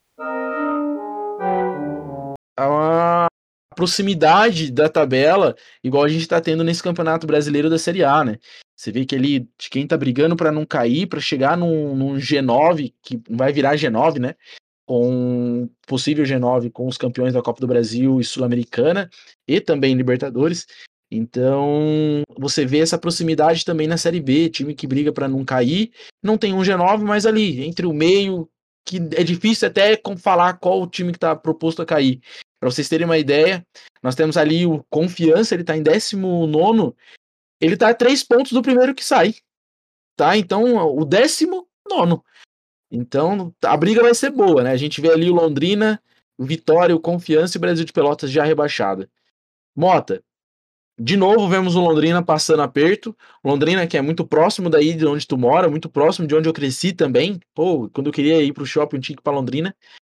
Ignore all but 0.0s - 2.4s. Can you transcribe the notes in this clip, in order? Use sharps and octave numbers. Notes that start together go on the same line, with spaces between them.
C4 A#4 D#5 E6
D4
G#3 G#4
F#3 G4 B4 G5
D#2 D3
C#3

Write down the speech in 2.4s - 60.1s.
a, proximidade da tabela, igual a gente está tendo nesse campeonato brasileiro da Série A, né? Você vê que ele, de quem tá brigando para não cair, para chegar num, num, G9, que vai virar G9, né? Com possível G9 com os campeões da Copa do Brasil e Sul-Americana e também Libertadores. Então, você vê essa proximidade também na Série B, time que briga para não cair, não tem um G9, mas ali, entre o meio, que é difícil até falar qual o time que está proposto a cair. Para vocês terem uma ideia, nós temos ali o Confiança, ele está em 19 ele está a três pontos do primeiro que sai. Tá? Então, o 19 Então, a briga vai ser boa, né? A gente vê ali o Londrina, o Vitória, o Confiança e o Brasil de Pelotas já rebaixada. Mota, de novo vemos o Londrina passando aperto. Londrina que é muito próximo daí de onde tu mora, muito próximo de onde eu cresci também. Pô, quando eu queria ir pro shopping, eu tinha que ir pra Londrina.